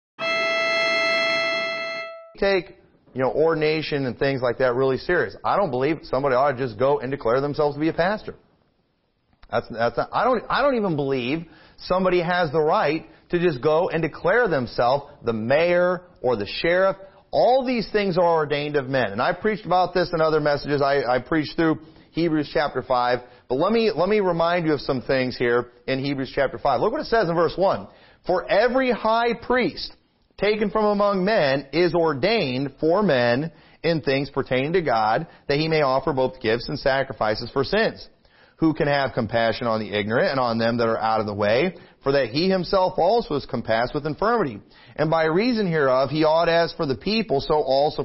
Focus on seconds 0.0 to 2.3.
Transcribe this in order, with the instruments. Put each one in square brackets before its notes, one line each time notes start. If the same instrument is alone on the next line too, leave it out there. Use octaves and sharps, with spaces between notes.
[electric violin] E5 C7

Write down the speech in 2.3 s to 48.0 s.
take, you know, ordination and things like that really serious. I don't believe somebody ought to just go and declare themselves to be a pastor. That's, that's not, I don't, I don't even believe somebody has the right to just go and declare themselves the mayor or the sheriff. All these things are ordained of men. And I preached about this in other messages. I, I preached through Hebrews chapter 5. But let me, let me remind you of some things here in Hebrews chapter 5. Look what it says in verse 1. For every high priest taken from among men is ordained for men in things pertaining to God, that he may offer both gifts and sacrifices for sins who can have compassion on the ignorant and on them that are out of the way, for that he himself also is compassed with infirmity. And by reason hereof he ought as for the people, so also